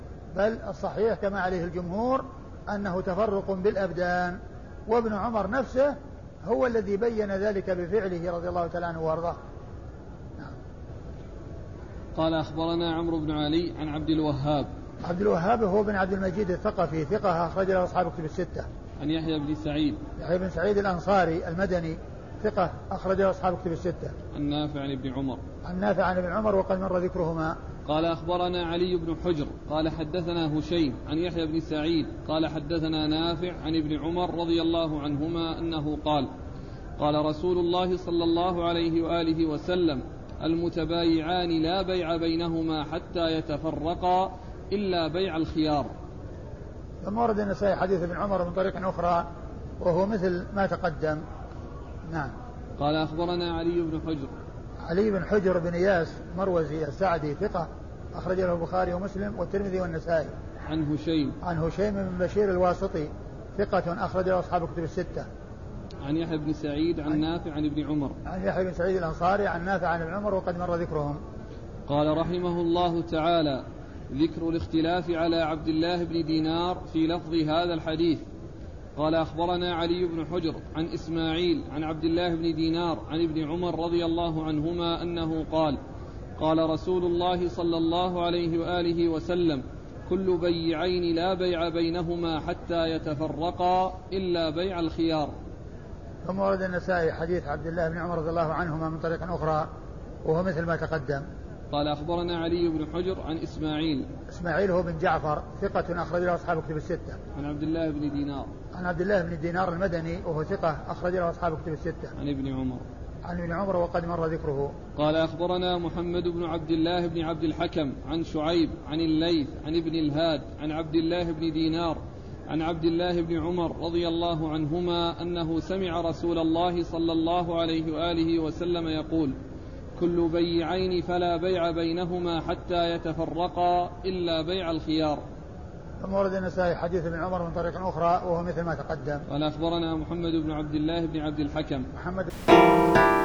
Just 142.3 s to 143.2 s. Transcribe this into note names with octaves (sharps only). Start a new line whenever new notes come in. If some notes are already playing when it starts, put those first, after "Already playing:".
E3 F3 G3 A#4
D4 E4 G4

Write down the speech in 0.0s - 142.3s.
بل الصحيح كما عليه الجمهور أنه تفرق بالأبدان وابن عمر نفسه هو الذي بين ذلك بفعله رضي الله تعالى عنه وأرضاه. نعم. قال أخبرنا عمرو بن علي عن عبد الوهاب. عبد الوهاب هو بن عبد المجيد الثقفي ثقة أخرج له أصحاب كتب الستة. عن يحيى بن سعيد. يحيى بن سعيد الأنصاري المدني. ثقة أخرج له أصحاب كتب الستة. عن نافع عن ابن عمر. عن نافع عن ابن عمر وقد مر ذكرهما. قال أخبرنا علي بن حجر قال حدثنا هشيم عن يحيى بن سعيد قال حدثنا نافع عن ابن عمر رضي الله عنهما أنه قال قال رسول الله صلى الله عليه وآله وسلم المتبايعان لا بيع بينهما حتى يتفرقا إلا بيع الخيار. ثم ورد النسائي حديث ابن عمر من طريق أخرى وهو مثل ما تقدم. نعم. قال أخبرنا علي بن حجر. علي بن حجر بن إياس مروزي السعدي ثقة أخرج له البخاري ومسلم والترمذي والنسائي. عن هشيم. عن هشيم بن بشير الواسطي ثقة أخرج له أصحاب الكتب الستة. عن يحيى بن سعيد عن, عن نافع عن ابن عمر. عن يحيى بن سعيد الأنصاري عن نافع عن ابن عمر وقد مر ذكرهم. قال رحمه الله تعالى ذكر الاختلاف على عبد الله بن دينار في لفظ هذا الحديث. قال أخبرنا علي بن حجر عن إسماعيل عن عبد الله بن دينار عن ابن عمر رضي الله عنهما أنه قال قال رسول الله صلى الله عليه وآله وسلم كل بيعين لا بيع بينهما حتى يتفرقا إلا بيع الخيار. ثم ورد النسائي حديث عبد الله بن عمر رضي الله عنهما من طريق أخرى وهو مثل ما تقدم. قال أخبرنا علي بن حجر عن إسماعيل. إسماعيل هو بن جعفر ثقة أخرج له أصحاب كتب الستة. عن عبد الله بن دينار. عن عبد الله بن دينار المدني وهو ثقة أخرج له أصحاب كتب الستة. عن ابن عمر. عن ابن عمر وقد مر ذكره. قال أخبرنا محمد بن عبد الله بن عبد الحكم عن شعيب عن الليث عن ابن الهاد عن عبد الله بن دينار عن عبد الله بن عمر رضي الله عنهما أنه سمع رسول الله صلى الله عليه وآله وسلم يقول كل بيعين فلا بيع بينهما حتى يتفرقا إلا بيع الخيار. ثم ورد النسائي حديث ابن عمر من طريق أخرى وهو مثل ما تقدم. قال أخبرنا محمد بن عبد الله بن عبد الحكم. محمد